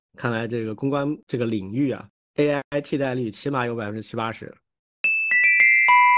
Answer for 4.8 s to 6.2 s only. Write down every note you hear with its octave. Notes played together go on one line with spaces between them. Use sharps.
E7
B6
D7
C7
B5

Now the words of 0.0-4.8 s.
看来这个公关这个领域啊，AI 替代率起码有百分之七八十，